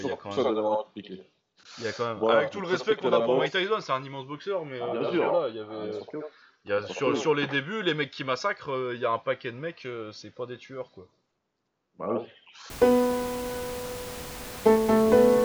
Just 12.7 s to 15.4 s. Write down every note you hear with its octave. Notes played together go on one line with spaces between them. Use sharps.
B3 B4
A3 A4
A3 A4
B3 B4